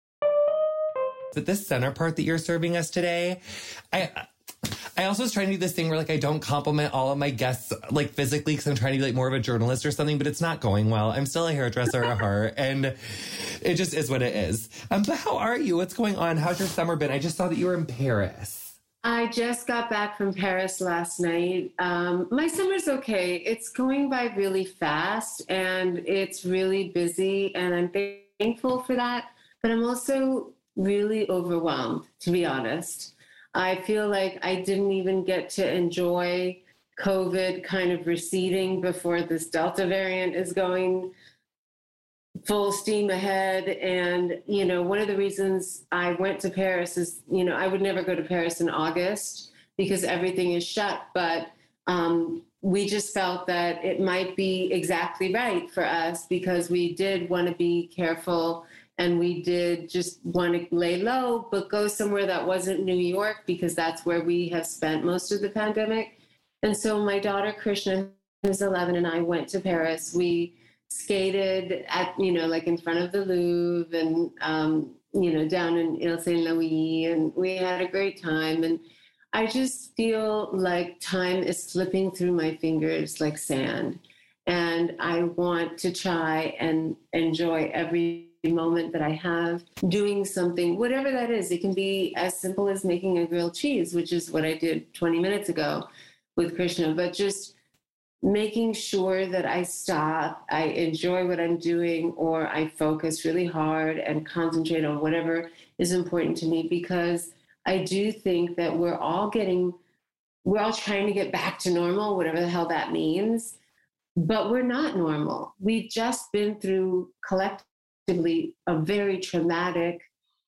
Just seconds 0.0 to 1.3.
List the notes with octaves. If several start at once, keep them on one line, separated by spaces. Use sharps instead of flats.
D5
D#5
C5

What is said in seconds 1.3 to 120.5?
But this center part that you're serving us today, I I also was trying to do this thing where like I don't compliment all of my guests like physically because I'm trying to be like more of a journalist or something, but it's not going well. I'm still a hairdresser at heart and it just is what it is. Um, but how are you? What's going on? How's your summer been? I just saw that you were in Paris. I just got back from Paris last night. Um, my summer's okay. It's going by really fast and it's really busy, and I'm thankful for that. But I'm also really overwhelmed, to be honest. I feel like I didn't even get to enjoy COVID kind of receding before this Delta variant is going full steam ahead. And, you know, one of the reasons I went to Paris is, you know, I would never go to Paris in August because everything is shut. But um, we just felt that it might be exactly right for us because we did want to be careful and we did just want to lay low, but go somewhere that wasn't New York because that's where we have spent most of the pandemic. And so my daughter Krishna, who's 11, and I went to Paris. We skated at, you know, like in front of the Louvre and, um, you know, down in Ile Saint Louis, and we had a great time. And I just feel like time is slipping through my fingers like sand. And I want to try and enjoy every moment that I have doing something, whatever that is. It can be as simple as making a grilled cheese, which is what I did 20 minutes ago with Krishna, but just making sure that I stop, I enjoy what I'm doing, or I focus really hard and concentrate on whatever is important to me because I do think that we're all getting, we're all trying to get back to normal, whatever the hell that means. But we're not normal. We've just been through collective a very traumatic,